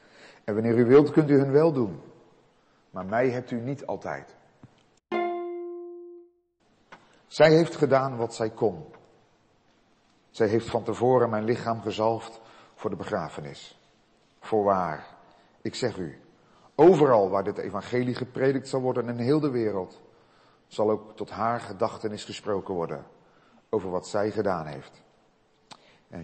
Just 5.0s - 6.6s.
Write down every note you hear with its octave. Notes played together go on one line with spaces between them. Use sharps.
F4 F5